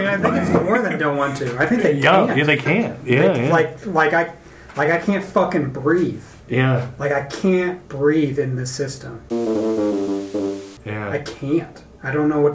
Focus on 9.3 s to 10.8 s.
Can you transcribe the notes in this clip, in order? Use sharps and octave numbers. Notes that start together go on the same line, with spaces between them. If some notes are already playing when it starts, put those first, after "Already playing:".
A#2
A2
G#2
A2
G#2
G2
G2
G#2
G2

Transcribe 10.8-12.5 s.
yeah. I can't. I don't know what.